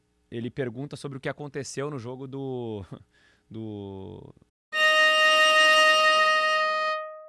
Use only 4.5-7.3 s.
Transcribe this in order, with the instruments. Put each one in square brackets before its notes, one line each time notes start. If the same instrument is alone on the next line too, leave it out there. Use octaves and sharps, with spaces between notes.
[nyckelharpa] D#5 [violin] A#6 F7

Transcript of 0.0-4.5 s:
Ele pergunta sobre o que aconteceu no jogo do do,